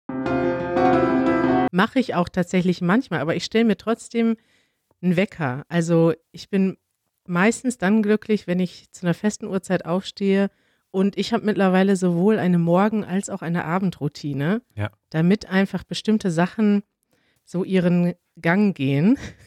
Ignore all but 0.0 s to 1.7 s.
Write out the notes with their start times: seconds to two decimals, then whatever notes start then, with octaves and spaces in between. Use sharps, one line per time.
0.09 C3
0.26 C3 F4
0.43 F3
0.60 F3
0.76 C3 F#4
0.85 F4
0.93 C3 E4
1.10 C3
1.26 F3 E4
1.44 C3 F#4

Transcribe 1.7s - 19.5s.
Mache ich auch tatsächlich manchmal, aber ich stelle mir trotzdem einen Wecker. Also ich bin meistens dann glücklich, wenn ich zu einer festen Uhrzeit aufstehe und ich habe mittlerweile sowohl eine Morgen- als auch eine Abendroutine, Ja. damit einfach bestimmte Sachen so ihren Gang gehen,